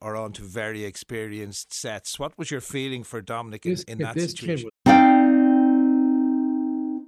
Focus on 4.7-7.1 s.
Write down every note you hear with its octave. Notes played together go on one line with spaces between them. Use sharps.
C4 D#4 D5 F5 G5